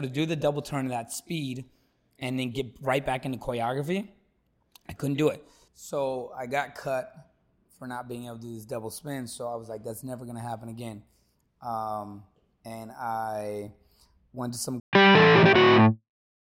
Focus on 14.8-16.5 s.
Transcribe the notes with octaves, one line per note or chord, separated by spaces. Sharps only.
G3 G4
E3 A4
A2 G4
G4
A2 F#4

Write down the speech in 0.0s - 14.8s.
to do the double turn at that speed and then get right back into choreography, I couldn't do it. So I got cut for not being able to do this double spin. So I was like, that's never gonna happen again. Um, and I went to some